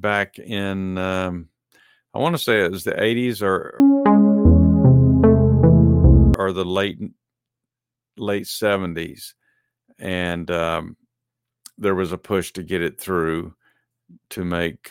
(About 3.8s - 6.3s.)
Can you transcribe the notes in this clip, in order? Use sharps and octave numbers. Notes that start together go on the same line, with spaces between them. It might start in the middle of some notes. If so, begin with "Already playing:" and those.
Already playing: C#4
G#3
E2
C3
A3
E3
C2